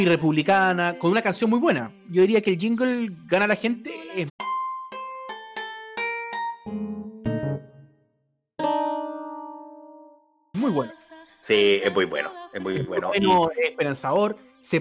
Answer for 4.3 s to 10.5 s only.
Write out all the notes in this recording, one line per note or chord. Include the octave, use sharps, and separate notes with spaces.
C6
C5
A4
A4
A#4
A#5
F2 G#3 A3 G#5
A#2 D3 A3 D#4 A4
G2 C#3
D4 D#4